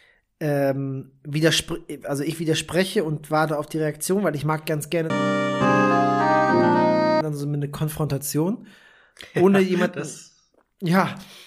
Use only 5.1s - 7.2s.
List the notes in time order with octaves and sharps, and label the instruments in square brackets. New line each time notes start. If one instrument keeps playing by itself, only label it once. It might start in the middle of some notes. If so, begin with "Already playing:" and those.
Already playing: [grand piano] C3 G3 D4 [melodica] A#4 D5
[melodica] A#4
[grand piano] C3 G3 D4 [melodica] G#4 C5
[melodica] F4 G#4
D#4 G4
[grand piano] A#2 F3 G#3 C4 [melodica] D#4
[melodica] D4
D#4